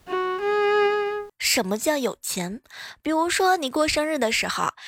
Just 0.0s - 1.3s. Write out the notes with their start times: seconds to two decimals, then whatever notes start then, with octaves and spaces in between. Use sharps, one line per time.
0.09 F#4
0.42 G#4